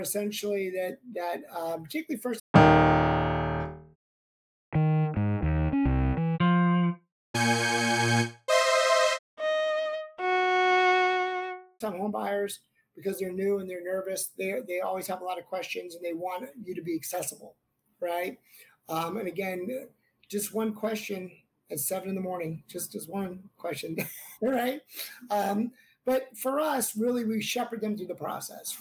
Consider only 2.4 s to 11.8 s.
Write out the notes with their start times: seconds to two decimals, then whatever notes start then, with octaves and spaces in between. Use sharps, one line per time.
2.54 D#1 D#3
4.75 D#3
5.17 G#2
5.43 D#2
5.73 C#4
5.85 C2
6.17 E3
6.40 F3
7.34 A#2 G#5 G6 C#7
8.48 C5 D#5 E5 C6
9.40 D#5
10.21 F#4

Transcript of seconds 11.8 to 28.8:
time home buyers because they're new and they're nervous they they always have a lot of questions and they want you to be accessible right um, and again just one question at seven in the morning, just as one question, right? Um, but for us, really, we shepherd them through the process,